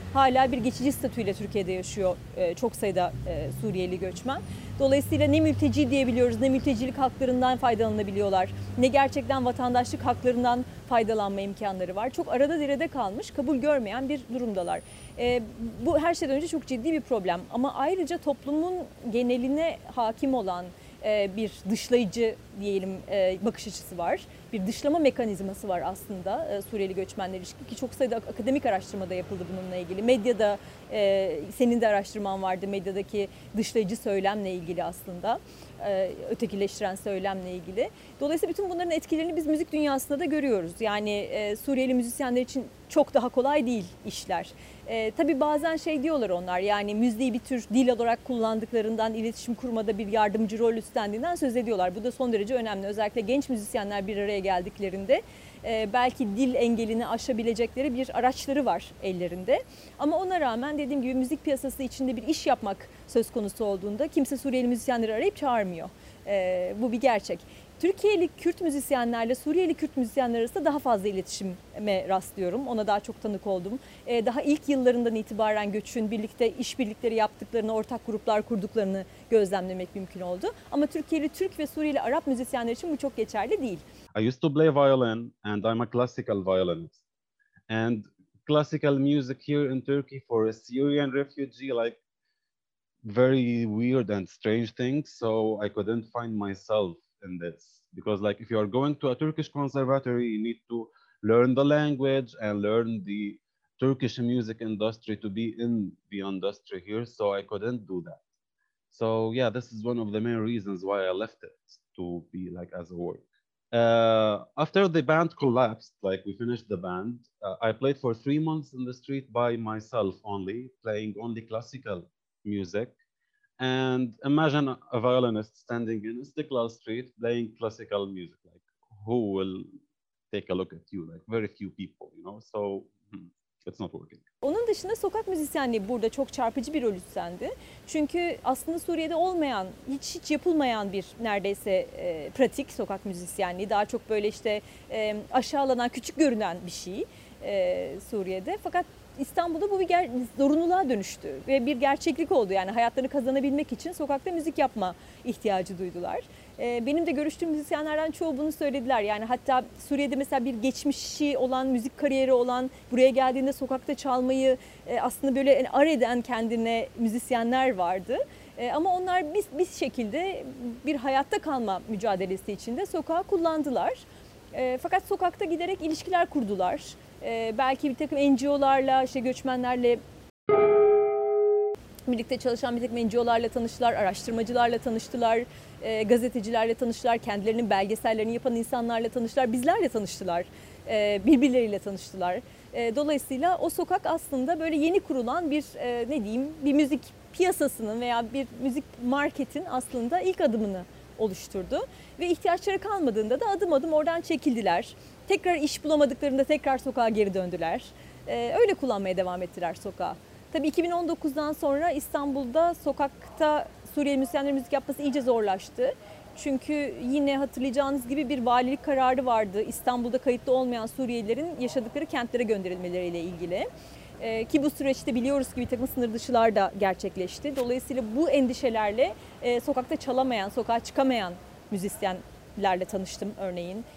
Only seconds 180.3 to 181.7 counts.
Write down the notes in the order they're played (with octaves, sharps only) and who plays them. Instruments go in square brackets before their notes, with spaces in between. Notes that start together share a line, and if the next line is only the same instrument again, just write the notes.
[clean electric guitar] G#4 E5 G5